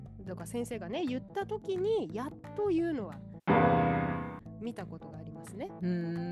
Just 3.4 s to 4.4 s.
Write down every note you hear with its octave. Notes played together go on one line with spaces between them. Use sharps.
E2 G2 C3 A#3 B3